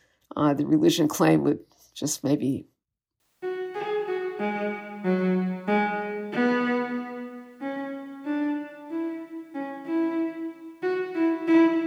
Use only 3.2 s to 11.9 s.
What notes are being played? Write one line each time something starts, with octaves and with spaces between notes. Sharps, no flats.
F#4
G#4
F#4
G#3
F#3
G#3
B3
C#4
D4
E4
C#4
E4
F#4
E4
E4